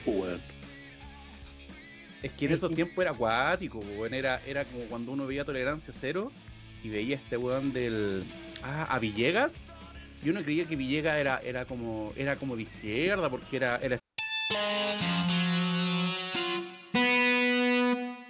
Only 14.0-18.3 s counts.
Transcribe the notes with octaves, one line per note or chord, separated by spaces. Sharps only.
A5
G#3 A4 D#5
F#2 F3
F#3
F4
B3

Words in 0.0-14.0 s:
pues, weón. Es que en esos tiempos era acuático, weón. Era, era como cuando uno veía tolerancia cero y veía a este weón del. Ah, a Villegas. Y uno creía que Villegas era, era como era como de izquierda porque era, era